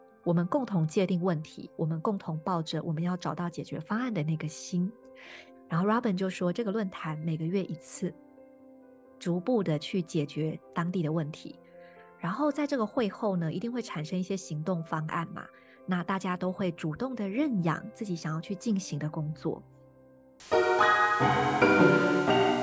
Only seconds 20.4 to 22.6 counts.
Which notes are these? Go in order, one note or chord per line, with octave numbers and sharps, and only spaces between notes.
F#4 A#4 D#5
G#5 C6 D#6 F#6 G#6 A#6
F1 C#2 F#5
G2 B3 D#4 B4 F6 D7
D3 F3 F#3
B1 G4 D#5 F#5 F7